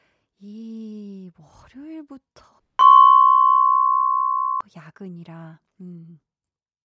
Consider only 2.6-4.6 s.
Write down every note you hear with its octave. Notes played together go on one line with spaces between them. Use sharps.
C6 C#6